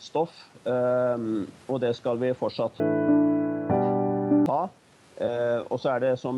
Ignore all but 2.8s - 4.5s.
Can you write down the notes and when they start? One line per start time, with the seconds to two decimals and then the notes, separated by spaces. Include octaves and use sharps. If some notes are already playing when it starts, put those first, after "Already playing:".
Already playing: A2 E3 A3 D4 E4 B4
3.08 D4
3.69 B2 G3 B3 G4 D5
4.31 D4